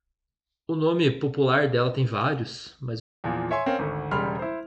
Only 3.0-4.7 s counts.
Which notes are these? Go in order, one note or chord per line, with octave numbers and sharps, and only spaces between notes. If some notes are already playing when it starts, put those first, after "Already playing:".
E2 A#2 F3
C#5 E5 G#5 C6
C4 C#4 A#4 F5
G#1 D2
E1 C#3 G3 B5 C6 F6
E4 C5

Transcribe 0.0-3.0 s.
o nome popular dela tem vários, mas